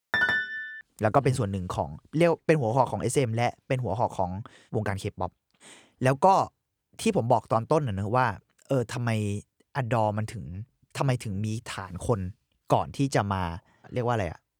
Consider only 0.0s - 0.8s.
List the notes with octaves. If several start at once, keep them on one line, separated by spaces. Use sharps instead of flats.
A6
F#6
A6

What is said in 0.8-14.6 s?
แล้วก็เป็นส่วนหนึ่งของเรียกเป็นหัวหอกของ SM และเป็นหัวหอกของ วงการเคป๊อปแล้วก็ที่ผมบอกตอนต้นนะเนอะว่าเออทำไม ADOR มันถึง ทำไมถึงมีฐานคนก่อนที่จะมาเรียกว่าอะไรอะ